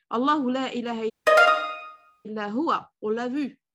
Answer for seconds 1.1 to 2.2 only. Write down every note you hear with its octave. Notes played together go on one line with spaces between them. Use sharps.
D#5
F5
D#6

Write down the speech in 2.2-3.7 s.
إلا هو on l'a vu.